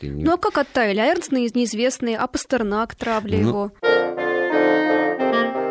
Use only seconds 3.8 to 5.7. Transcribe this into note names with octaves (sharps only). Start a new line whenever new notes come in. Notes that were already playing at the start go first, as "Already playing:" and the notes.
F2 D3 F3 A#4
F2 D3 F3 F4
F2 D3 F3 D#4
F2 D3 F3
F2 C3 D#3 C4
A#3
C4
C3 D#3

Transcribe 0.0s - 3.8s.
Ну, а как оттаяли? А Эрнст неизвестный, а Пастернак, травли ну, его?